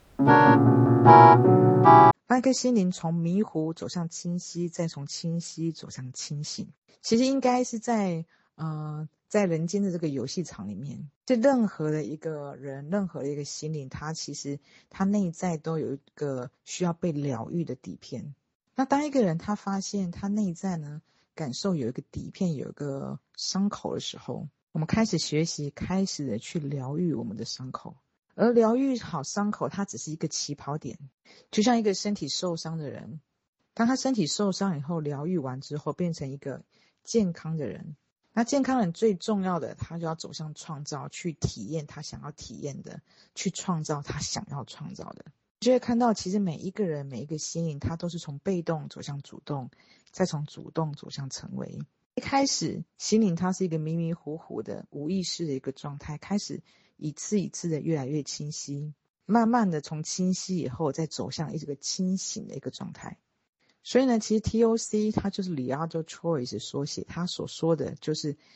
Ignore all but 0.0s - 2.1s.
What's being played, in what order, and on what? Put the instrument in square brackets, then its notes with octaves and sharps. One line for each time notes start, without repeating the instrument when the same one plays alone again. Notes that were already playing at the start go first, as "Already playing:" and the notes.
[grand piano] C#3
[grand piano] B2 D3 [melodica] D4 A#4 C#5
[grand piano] A#2 C#3
B2
A#2
[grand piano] B2 [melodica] C#4 E4 A#4
[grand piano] D3 F#3
[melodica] C#4 E4 G4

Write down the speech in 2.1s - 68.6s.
那一个心灵从迷糊走向清晰，再从清晰走向清醒。其实应该是在呃，在人间的这个游戏场里面，就任何的一个人，任何的一个心灵，它其实它内在都有一个需要被疗愈的底片。那当一个人他发现他内在呢，感受有一个底片，有一个伤口的时候，我们开始学习，开始的去疗愈我们的伤口。而疗愈好伤口，它只是一个起跑点，就像一个身体受伤的人，当他身体受伤以后，疗愈完之后，变成一个健康的人。那健康人最重要的，他就要走向创造，去体验他想要体验的，去创造他想要创造的。就会看到，其实每一个人、每一个心灵，他都是从被动走向主动，再从主动走向成为。一开始，心灵它是一个迷迷糊糊的、无意识的一个状态，开始一次一次的越来越清晰，慢慢的从清晰以后，再走向一个清醒的一个状态。所以呢，其实 TOC 它就是理查德 Choice 缩写，它所说的就是